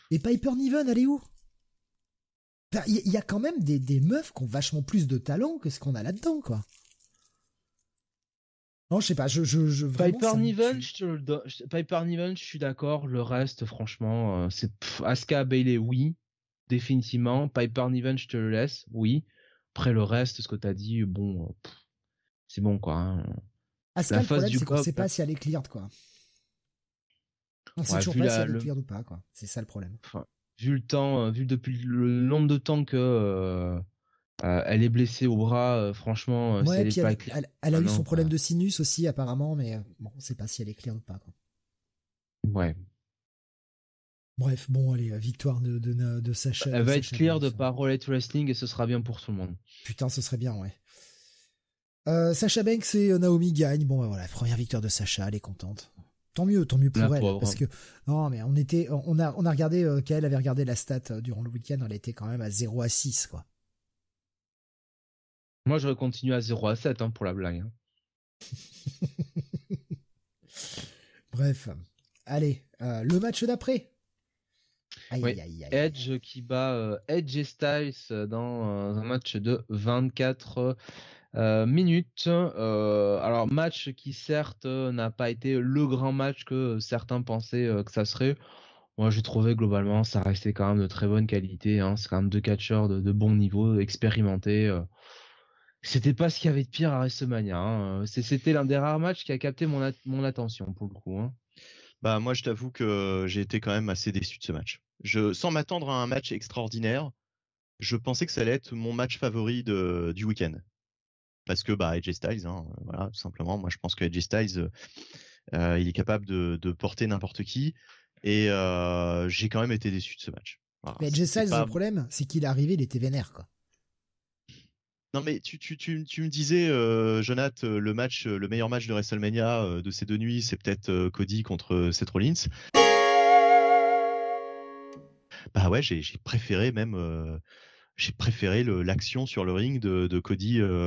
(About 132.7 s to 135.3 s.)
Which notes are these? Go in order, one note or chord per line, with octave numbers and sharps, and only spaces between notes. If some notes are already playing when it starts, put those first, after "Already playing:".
C#4 G#4 A#4 F5